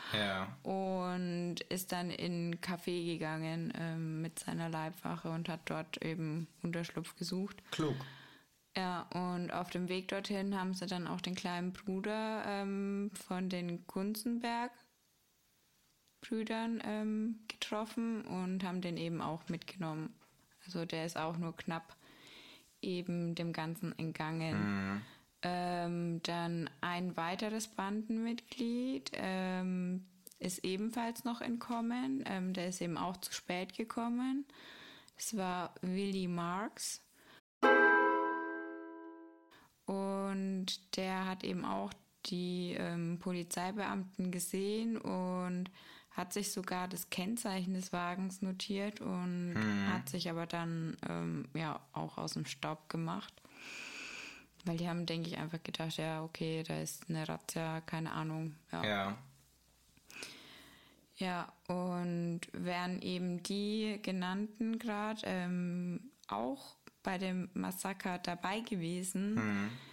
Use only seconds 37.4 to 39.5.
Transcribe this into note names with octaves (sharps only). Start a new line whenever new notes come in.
E4 G#4 C5 B5